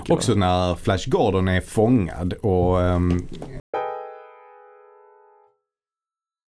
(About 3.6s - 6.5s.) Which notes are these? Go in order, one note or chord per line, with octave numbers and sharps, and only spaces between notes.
G#4 A4 B4 D#5 G5 G#5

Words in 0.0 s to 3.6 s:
Också när Flash Gordon är fångad och eh,